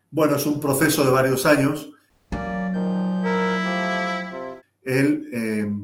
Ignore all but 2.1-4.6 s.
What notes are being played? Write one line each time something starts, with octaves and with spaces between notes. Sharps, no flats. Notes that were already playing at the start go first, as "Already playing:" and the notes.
F#3 A#3 C#4 D5
A#2 D#3 F3 G6
E4 A#4
F3 A3 G4
C3 F4